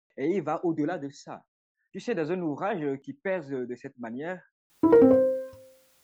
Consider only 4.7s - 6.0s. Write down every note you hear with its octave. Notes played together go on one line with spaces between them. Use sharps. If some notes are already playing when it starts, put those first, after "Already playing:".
E4
A#4
C4
C5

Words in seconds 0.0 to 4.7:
et il va au-delà de ça. Tu sais, dans un ouvrage qui pèse de cette manière,